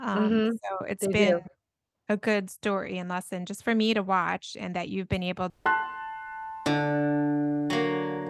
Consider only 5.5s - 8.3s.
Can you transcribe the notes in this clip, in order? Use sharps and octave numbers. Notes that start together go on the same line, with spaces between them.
A5 C6 F#6
D3 D4
F#3 A#3